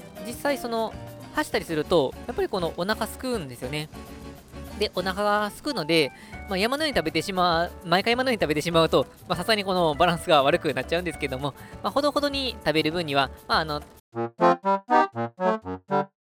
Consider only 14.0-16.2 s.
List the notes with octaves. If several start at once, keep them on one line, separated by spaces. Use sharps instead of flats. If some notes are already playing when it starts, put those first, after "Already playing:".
A#2
F3 A3 C4 F4
G3
B3 D#4 G4
A#2
F#3
A3
F#2
D3 G3